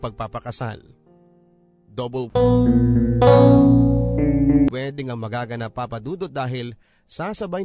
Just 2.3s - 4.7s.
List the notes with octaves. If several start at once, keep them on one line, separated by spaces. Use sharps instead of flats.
A#1 B3
A#2
A#2
B3
A#1 C#4
A#1
A#1
D3
D3